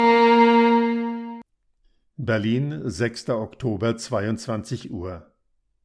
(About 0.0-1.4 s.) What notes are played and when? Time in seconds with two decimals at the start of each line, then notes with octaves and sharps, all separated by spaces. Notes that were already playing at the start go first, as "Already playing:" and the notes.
Already playing: A#3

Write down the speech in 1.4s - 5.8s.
Berlin, 6. Oktober, 22 Uhr.